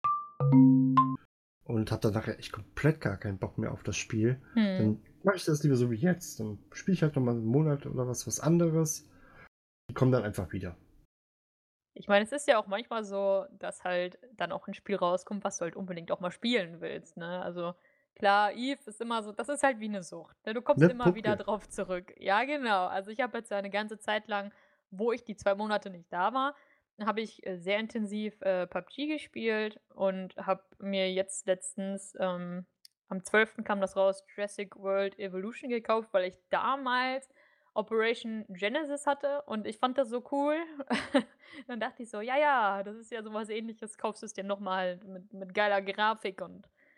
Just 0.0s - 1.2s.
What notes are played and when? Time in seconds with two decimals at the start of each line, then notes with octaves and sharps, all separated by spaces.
0.04 D6
0.40 C#3
0.52 C4
0.97 C6